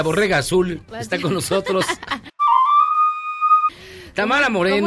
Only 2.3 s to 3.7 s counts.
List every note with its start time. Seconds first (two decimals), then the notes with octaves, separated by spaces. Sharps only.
2.40 D6
2.48 A#5
2.53 C6
2.66 D6
2.80 D#6
2.93 D#6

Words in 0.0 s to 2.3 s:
borrega azul La está con nosotros.